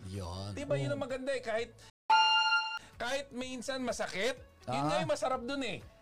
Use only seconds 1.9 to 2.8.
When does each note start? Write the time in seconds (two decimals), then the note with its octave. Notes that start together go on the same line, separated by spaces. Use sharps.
2.10 A5 F6